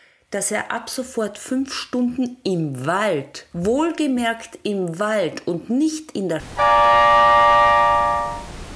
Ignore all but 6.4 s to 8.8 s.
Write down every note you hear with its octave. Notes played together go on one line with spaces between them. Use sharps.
D5 F5 G#5 A#5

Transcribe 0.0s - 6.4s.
dass er ab sofort fünf Stunden im Wald, wohlgemerkt im Wald und nicht in der